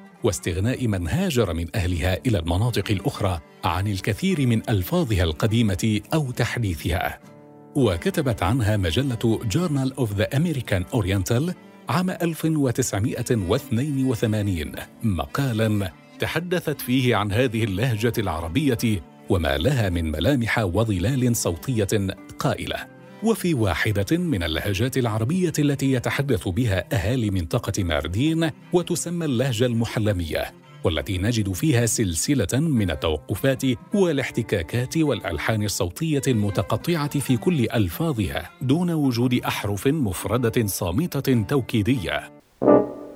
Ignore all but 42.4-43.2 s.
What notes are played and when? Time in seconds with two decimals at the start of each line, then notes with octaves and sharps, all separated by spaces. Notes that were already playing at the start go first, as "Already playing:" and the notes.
42.62 C2 B2 G#3 D4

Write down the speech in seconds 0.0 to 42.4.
واستغناء من هاجر من أهلها إلى المناطق الأخرى عن الكثير من ألفاظها القديمة أو تحديثها. وكتبت عنها مجلة Journal of the American Oriental عام 1982 مقالا تحدثت فيه عن هذه اللهجة العربية وما لها من ملامح وظلال صوتية قائلة. وفي واحدة من اللهجات العربية التي يتحدث بها أهالي منطقة ماردين وتسمى اللهجة المحلمية والتي نجد فيها سلسلة من التوقفات والاحتكاكات والألحان الصوتية المتقطعة في كل ألفاظها دون وجود أحرف مفردة صامتة توكيدية.